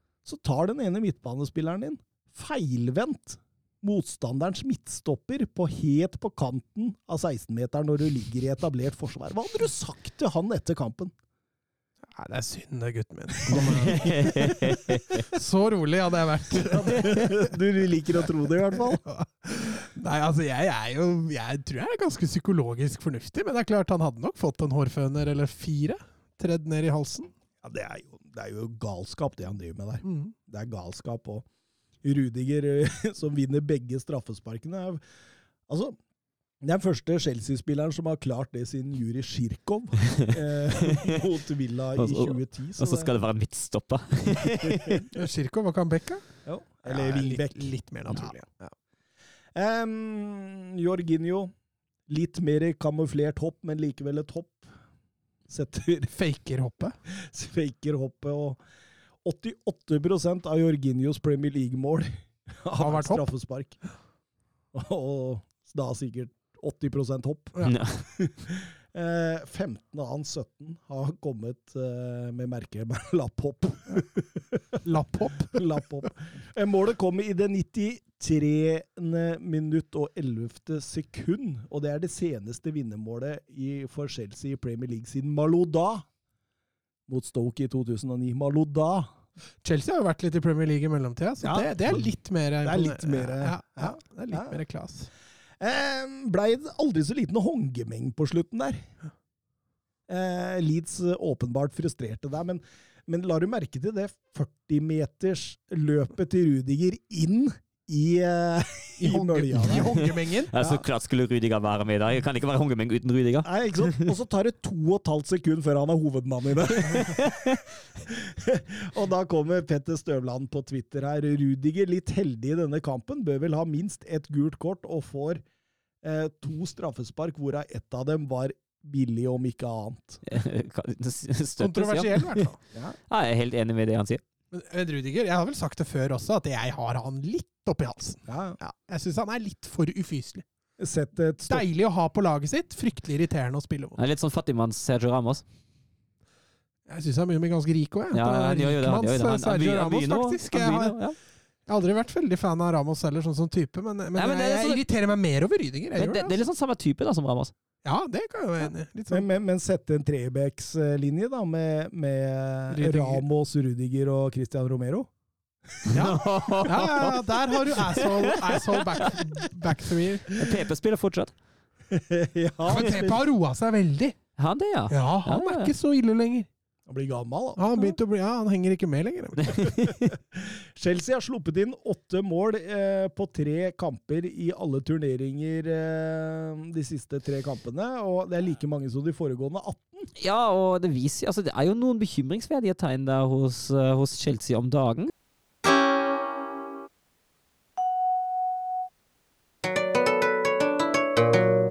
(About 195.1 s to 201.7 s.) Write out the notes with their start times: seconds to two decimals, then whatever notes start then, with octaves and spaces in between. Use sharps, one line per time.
195.64 C#4 E4 G4 A#4
197.78 F#5
199.64 F#3
199.76 D5
199.95 B3
200.06 A4
200.22 B4
200.45 C#5
200.60 D4
200.79 E4
200.94 C#5
201.17 A#2
201.33 F#3